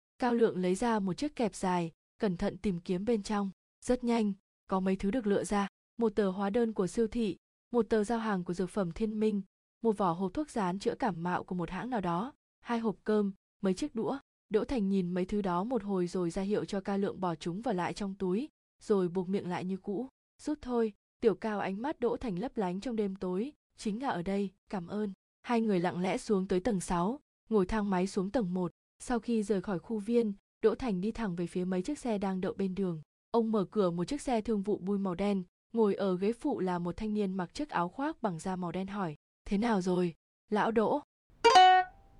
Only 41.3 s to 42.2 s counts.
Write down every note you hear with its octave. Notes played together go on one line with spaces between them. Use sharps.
A#4
C5
F#4